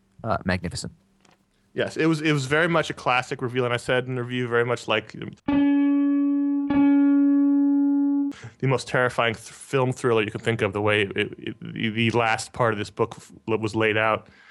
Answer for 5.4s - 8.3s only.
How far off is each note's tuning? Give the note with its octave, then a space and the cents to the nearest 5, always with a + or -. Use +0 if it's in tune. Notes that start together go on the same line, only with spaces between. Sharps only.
C#4 +35
C#4 +30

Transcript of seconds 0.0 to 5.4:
uh, magnificent. Yes, it was. It was very much a classic reveal, and I said in the review, very much like